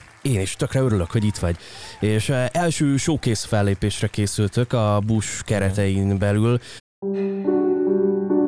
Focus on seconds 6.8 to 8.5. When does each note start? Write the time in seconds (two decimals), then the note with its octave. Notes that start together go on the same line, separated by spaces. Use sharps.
7.02 G3
7.44 D4 F#4
7.87 G3
8.30 D4 F#4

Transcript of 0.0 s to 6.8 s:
Én is tökre örülök, hogy itt vagy. És eh, első showcase fellépésre készültök a Bush keretein belül.